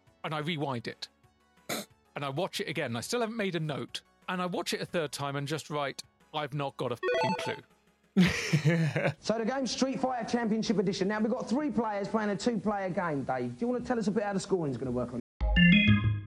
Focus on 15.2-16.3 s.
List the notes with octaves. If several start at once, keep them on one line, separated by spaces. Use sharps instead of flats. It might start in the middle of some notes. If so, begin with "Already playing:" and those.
G#1
F3
G#3
G#2